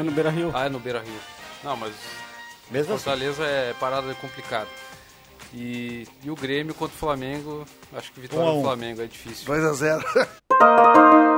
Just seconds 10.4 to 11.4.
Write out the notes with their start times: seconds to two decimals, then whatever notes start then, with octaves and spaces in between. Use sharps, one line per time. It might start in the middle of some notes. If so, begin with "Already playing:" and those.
10.50 C5
10.60 A#3 A#4 D#5
10.78 A#3
10.84 D#5
10.94 D#4 C5 F5
11.12 D#4